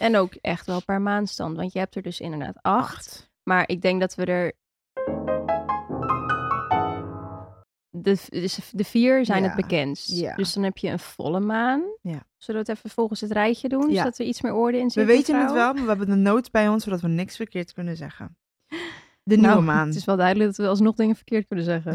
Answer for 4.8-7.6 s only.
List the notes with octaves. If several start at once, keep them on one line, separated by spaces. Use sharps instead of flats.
C5
E2 D#3 A3 C4 D#4 C#5
C5 D#5
E5 G#5
G#5 C6
E1 E2 C3 D#3
E6
C6 D#6
D#6 F#6
C#6 E6
G#1 F#2 E3 G#3 F#5 A5